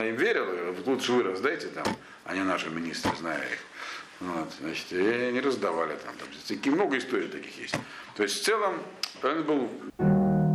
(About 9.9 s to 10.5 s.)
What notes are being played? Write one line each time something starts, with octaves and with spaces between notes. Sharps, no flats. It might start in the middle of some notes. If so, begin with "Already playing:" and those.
D#2 D#3 G3 F#4